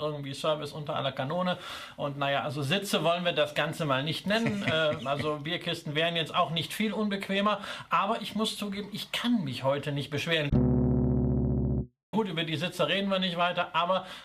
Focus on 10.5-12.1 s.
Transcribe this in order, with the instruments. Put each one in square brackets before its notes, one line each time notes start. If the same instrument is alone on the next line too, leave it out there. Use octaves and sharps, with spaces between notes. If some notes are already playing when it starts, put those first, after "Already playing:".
[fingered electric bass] C#2 B2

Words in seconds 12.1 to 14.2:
Gut, über die Sitze reden wir nicht weiter, aber